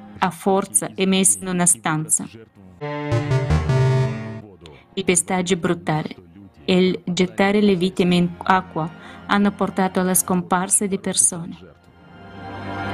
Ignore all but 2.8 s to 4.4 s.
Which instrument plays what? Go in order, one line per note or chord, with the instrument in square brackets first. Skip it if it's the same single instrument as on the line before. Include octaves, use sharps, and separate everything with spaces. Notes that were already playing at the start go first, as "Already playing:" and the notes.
Already playing: [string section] D3
[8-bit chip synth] A#2
C3
D#2 D#3
[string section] A2 [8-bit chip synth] C3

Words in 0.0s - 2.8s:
a forza e messi in una stanza.